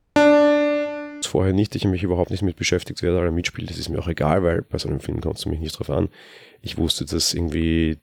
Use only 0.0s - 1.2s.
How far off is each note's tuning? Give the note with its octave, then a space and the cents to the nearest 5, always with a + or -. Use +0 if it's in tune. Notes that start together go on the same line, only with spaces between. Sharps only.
D4 +0